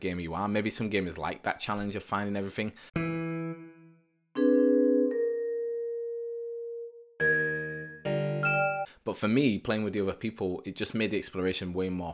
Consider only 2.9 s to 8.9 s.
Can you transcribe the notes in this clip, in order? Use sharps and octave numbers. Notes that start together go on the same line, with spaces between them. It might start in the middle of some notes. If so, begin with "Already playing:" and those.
E3
C4 D4 G#4 B4
A#4
D#2 A#4 G#6
D3 G3 F4 A#5
D5 G5 F6 E7